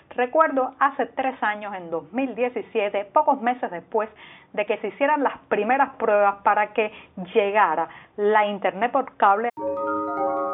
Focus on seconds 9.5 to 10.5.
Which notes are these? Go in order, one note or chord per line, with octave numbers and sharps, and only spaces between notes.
D#4 G#4 C#5 A#5
A#5
D#6
F6
D#6
F5
G4 C#5 G5
C#6
D#6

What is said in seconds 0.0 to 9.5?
Recuerdo hace tres años, en 2017, pocos meses después de que se hicieran las primeras pruebas para que llegara la Internet por cable